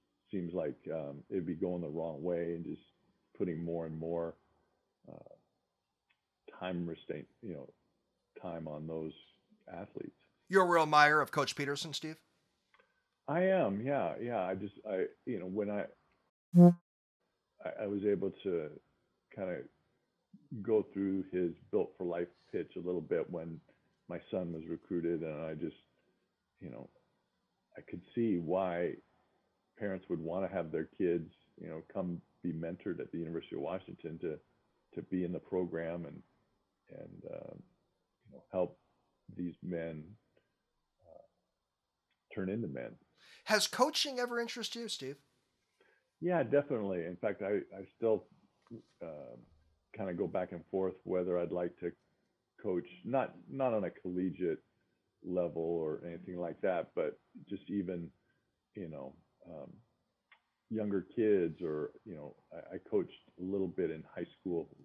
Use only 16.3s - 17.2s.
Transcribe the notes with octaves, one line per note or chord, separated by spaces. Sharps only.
F3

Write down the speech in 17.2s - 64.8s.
I, I was able to kind of go through his built for life pitch a little bit when my son was recruited, and I just, you know, I could see why parents would want to have their kids, you know, come be mentored at the University of Washington to to be in the program and and uh, you know help these men uh, turn into men. Has coaching ever interested you, Steve? Yeah, definitely. In fact, I I still uh, kind of go back and forth whether I'd like to coach not not on a collegiate level or anything like that, but just even you know um, younger kids or you know I, I coached a little bit in high school